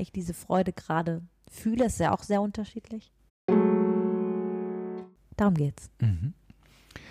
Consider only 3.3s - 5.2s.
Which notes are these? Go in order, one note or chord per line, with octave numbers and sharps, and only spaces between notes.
F#3 G#3 A3